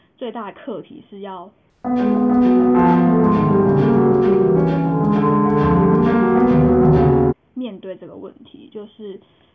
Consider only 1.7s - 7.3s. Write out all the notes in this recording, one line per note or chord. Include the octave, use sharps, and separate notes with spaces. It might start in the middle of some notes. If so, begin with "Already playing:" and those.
B3
G#3
B3
B3
F#3
B3
F3
F3
A3
G#2
D#3
G3
C#3
A#3
F#3
A#3
G3
E3
C#4
C#4
D3
G#3
D3
G#3
D3
F2
G3
A#3
A#3
F#3
B3
D#2
F#3
D#2
C#3